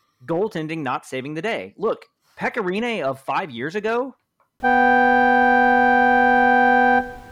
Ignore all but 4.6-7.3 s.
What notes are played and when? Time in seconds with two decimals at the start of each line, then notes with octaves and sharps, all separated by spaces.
4.64 B3 G5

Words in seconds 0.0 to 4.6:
goaltending not saving the day. Look, Pekka Rinne of five years ago,